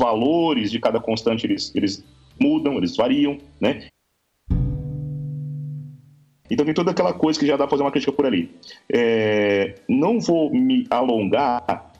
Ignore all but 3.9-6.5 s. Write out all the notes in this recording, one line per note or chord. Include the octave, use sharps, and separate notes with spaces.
B2 D3